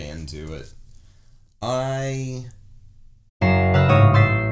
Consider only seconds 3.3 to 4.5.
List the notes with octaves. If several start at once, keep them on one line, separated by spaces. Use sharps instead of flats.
F#1 F#2 A#5 C7 E7
C#3 B4 F5 A#5 E6 F#6
A1 G#2 C#5 D#6 A#6
C6 E6 G6 A6 B6 C7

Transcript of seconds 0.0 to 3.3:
into it. I